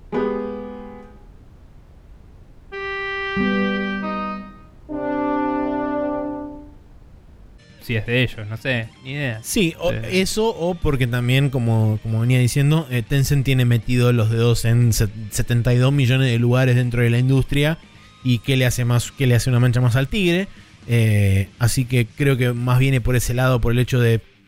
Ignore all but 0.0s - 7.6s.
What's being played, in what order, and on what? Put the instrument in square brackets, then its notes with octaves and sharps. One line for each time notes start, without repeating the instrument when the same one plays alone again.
[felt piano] G#3 B3 G4
[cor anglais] G4
[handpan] G3 B3
[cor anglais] G4
D#4
[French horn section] C3 D4